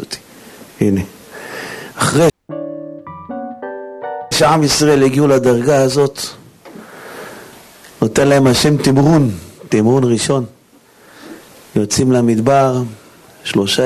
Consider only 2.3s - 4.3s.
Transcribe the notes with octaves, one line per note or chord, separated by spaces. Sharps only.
D#3 D4 E4 C#5 D5
F2 D#3 B5 D6
A#3 B3 C#4 C#5 F#5
C4 G4 B4 D5 A5 G6
A#4 B4 D5 F#5 A5 A#5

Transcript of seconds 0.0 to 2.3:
אותי. הנה. אחרי